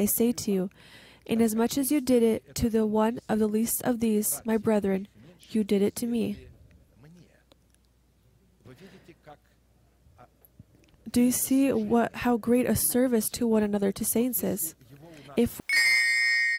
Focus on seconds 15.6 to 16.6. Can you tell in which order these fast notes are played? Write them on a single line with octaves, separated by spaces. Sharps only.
C#7 A#6 C7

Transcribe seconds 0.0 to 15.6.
I say to you, inasmuch as you did it to the one of the least of these, my brethren, you did it to me. Do you see what how great a service to one another to saints is? If